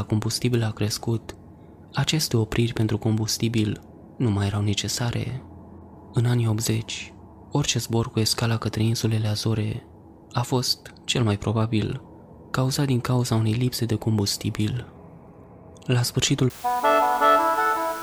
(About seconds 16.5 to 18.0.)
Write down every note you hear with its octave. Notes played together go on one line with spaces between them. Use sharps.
B3
D4 A4 E5
B3
D4 A4 E5
E4
A4 F#5
E4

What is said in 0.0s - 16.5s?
combustibil a crescut, aceste opriri pentru combustibil nu mai erau necesare. În anii 80, orice zbor cu escala către insulele Azore a fost, cel mai probabil, cauzat din cauza unei lipse de combustibil. La sfârșitul